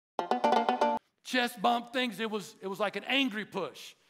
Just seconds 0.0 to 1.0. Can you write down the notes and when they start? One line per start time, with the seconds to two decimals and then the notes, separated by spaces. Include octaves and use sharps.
0.19 F3
0.31 B3
0.44 A#3 D4
0.52 B3
0.56 A#3 D4
0.69 B3
0.81 A#3 D4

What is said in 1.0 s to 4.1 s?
chest bump things. It was, it was like an angry push.